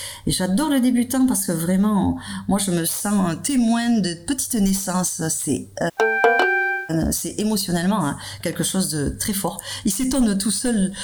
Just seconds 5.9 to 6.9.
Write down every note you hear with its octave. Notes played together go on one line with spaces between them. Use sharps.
A3 G5
A#3 B3
F#4 G4